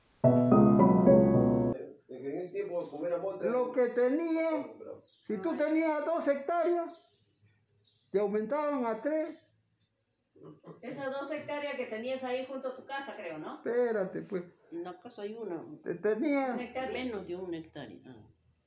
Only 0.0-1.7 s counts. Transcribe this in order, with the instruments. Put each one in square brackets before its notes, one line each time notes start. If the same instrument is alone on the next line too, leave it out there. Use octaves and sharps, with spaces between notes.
[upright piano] B2 E5
C#2 D#6
F#3 B5
C#2 C#5
B2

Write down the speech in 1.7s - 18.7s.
En ese tiempo, como era monte. lo que tenía, si tú tenías dos hectáreas, te aumentaban a tres. Esas dos hectáreas que tenías ahí junto a tu casa, creo, ¿no? Espérate, pues. En la casa hay una. Te tenía. Menos de una hectárea.